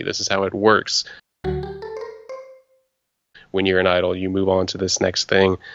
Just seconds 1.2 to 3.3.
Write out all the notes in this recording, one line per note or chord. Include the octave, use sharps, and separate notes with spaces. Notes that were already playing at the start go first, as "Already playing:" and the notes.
D2 D3 F#3 F#4
G4
A4
C5
A#4
C5